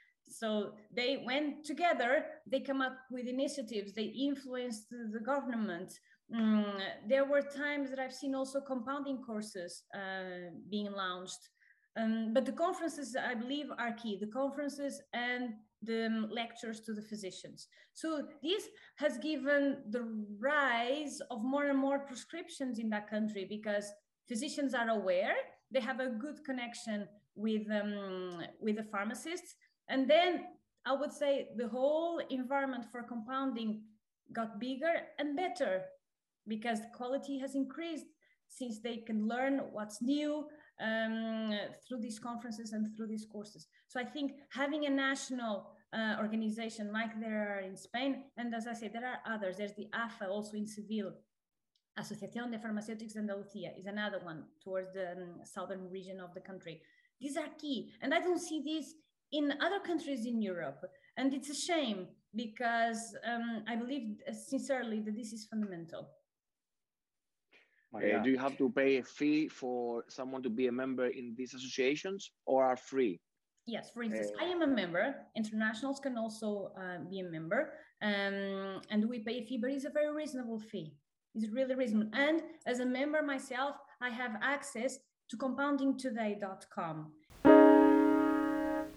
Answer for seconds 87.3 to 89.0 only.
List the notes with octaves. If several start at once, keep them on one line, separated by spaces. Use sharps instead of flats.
C#4 D#4 G#4 D#5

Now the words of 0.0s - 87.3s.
So they went together, they come up with initiatives, they influenced the government. Mm, there were times that I've seen also compounding courses uh, being launched. Um, but the conferences, I believe, are key. The conferences and the um, lectures to the physicians. So this has given the rise of more and more prescriptions in that country because physicians are aware they have a good connection with um, with the pharmacists and then i would say the whole environment for compounding got bigger and better because quality has increased since they can learn what's new um, through these conferences and through these courses. So I think having a national uh, organization like there are in Spain, and as I said, there are others. There's the AFA also in Seville, Asociación de Farmacéuticos de Andalucía is another one towards the um, southern region of the country. These are key. And I don't see this in other countries in Europe. And it's a shame because um, I believe sincerely that this is fundamental. Uh, do you have to pay a fee for someone to be a member in these associations or are free? Yes, for instance, uh, I am a member. Internationals can also uh, be a member. Um, and we pay a fee, but it's a very reasonable fee. It's really reasonable. And as a member myself, I have access to compoundingtoday.com.